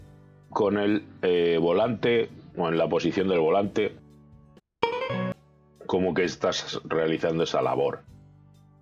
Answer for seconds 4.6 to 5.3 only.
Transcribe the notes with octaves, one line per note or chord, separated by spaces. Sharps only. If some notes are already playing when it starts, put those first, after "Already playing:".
A#4
B4
C5
B2 F#3 C#5